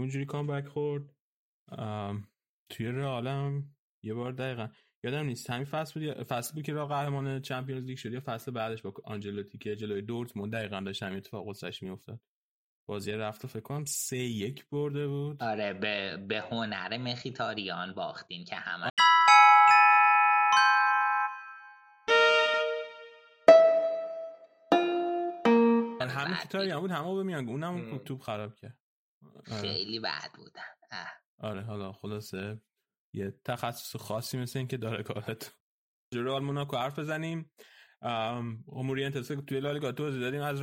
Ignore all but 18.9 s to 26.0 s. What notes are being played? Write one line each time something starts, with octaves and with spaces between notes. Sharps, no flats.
B5 E6 G#6 B6 F#7
G#5 E6 G#6 C#7
A6 D#7 E7
C6 G6
A#4 D#5
E5
F4
A#3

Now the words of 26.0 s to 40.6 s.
آره همه مخیتاریان بود همه به میان اونم توپ خراب کرد. آره. خیلی بد بودن. آره حالا خلاصه. یه تخصص خاصی مثل این که داره کارت. رئال موناکو حرف بزنیم. اموریانتس توی لالیگا توضیح دادیم. از